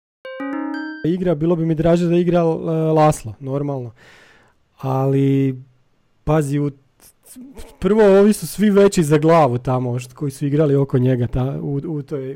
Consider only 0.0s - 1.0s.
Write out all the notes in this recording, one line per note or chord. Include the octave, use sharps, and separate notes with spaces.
C5
C#4
D#4
G6